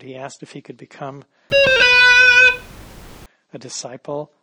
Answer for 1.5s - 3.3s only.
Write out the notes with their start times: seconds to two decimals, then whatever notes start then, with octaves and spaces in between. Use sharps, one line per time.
1.52 C#5
1.67 C5
1.76 A#4
1.80 B4